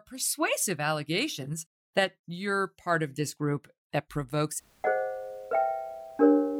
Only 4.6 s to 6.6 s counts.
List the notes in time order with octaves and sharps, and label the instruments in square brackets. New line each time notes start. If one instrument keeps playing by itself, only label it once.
[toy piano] G#4 C5 D#5 F#5
B4 E5 G5
D4 G4 A#4 C#5